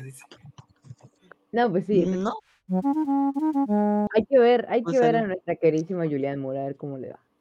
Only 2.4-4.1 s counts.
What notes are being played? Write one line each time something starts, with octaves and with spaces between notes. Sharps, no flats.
F#3
C#4
D#4
C#4
C#4
D#4
C#4
G#3